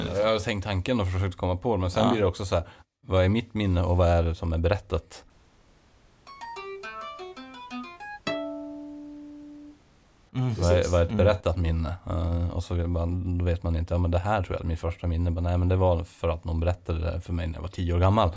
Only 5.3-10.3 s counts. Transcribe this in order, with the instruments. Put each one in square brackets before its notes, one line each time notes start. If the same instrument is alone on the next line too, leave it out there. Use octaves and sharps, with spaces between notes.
[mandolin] C#6
A#5
G4
A3
D5
F#4
C4
B4
B3
F4
G#5
[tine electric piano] D4 [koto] E5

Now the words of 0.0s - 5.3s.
Liksom? jag har tänkt tanken och försökt komma på det, men sen Ja. blir det också så här. Vad är mitt minne och vad är det som är berättat?